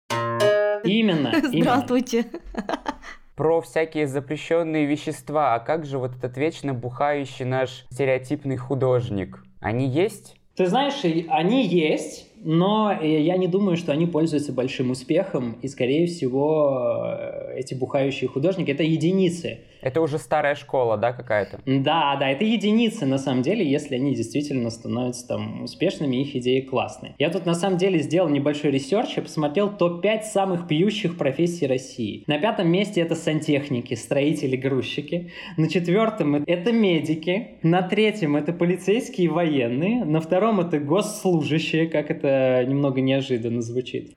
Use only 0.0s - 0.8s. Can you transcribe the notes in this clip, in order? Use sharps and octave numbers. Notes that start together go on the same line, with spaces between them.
A#2
G#3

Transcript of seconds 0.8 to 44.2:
Именно. Здравствуйте. Именно про всякие запрещенные вещества. А как же вот этот вечно бухающий наш стереотипный художник? Они есть? Ты знаешь, они есть, но я не думаю, что они пользуются большим успехом, и, скорее всего, э, эти бухающие художники— это единицы. Это уже старая школа, да, какая-то? Да, да, это единицы, на самом деле, если они действительно становятся там успешными, их идеи классные. Я тут, на самом деле, сделал небольшой research, я посмотрел топ-5 самых пьющих профессий России. На пятом месте это сантехники, строители, грузчики. На четвертом это медики. На третьем это полицейские и военные. На втором это госслужащие, как это немного неожиданно звучит.